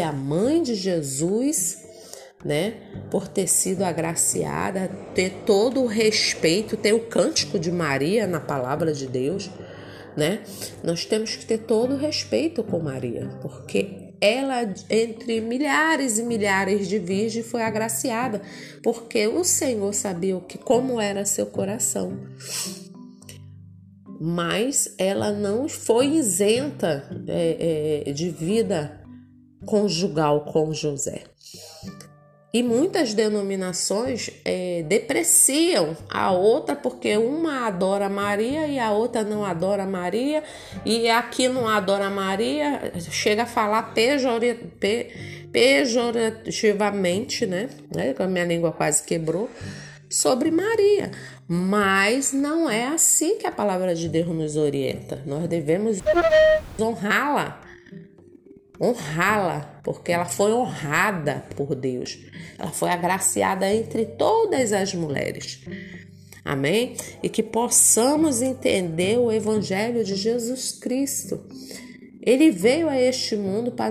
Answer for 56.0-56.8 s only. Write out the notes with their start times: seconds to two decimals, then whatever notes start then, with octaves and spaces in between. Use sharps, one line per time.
56.06 D#5
56.14 F4
56.22 E5
56.31 D#5